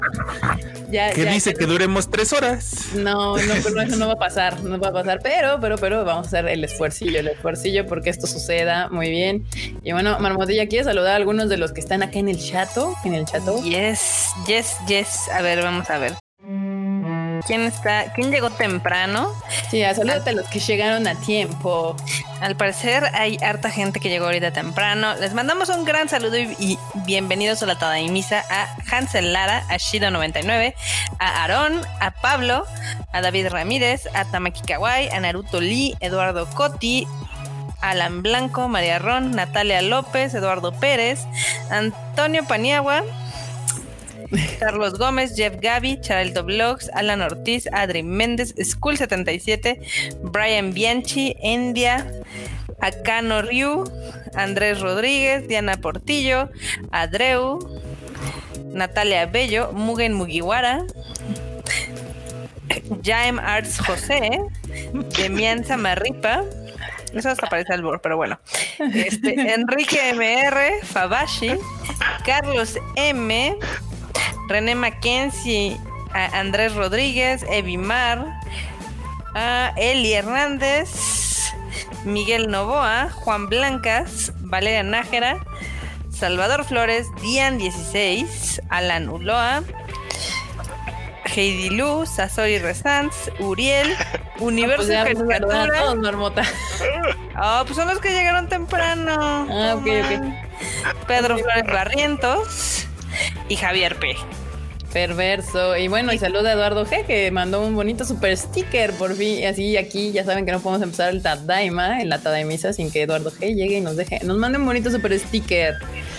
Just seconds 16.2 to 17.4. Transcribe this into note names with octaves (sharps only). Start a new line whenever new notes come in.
G3
E3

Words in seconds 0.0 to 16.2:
ya, ¿Qué dice que duremos tres horas? No, no, pero eso no va a pasar, no va a pasar. Pero, pero, pero vamos a hacer el esfuercillo, el esfuercillo porque esto suceda muy bien. Y bueno, Marmotilla, ¿quieres saludar a algunos de los que están acá en el chato? En el chato. Yes, yes, yes. A ver, vamos a ver.